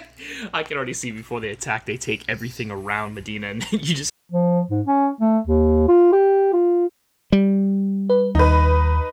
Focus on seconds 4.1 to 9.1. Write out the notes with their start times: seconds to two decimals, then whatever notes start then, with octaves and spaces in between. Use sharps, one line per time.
4.32 F3
4.71 G#2
4.87 C#4
5.21 A3
5.47 D#2
5.88 F4
6.12 G4
6.53 F4
7.32 G3
8.10 B4
8.35 D#2 D#4 B4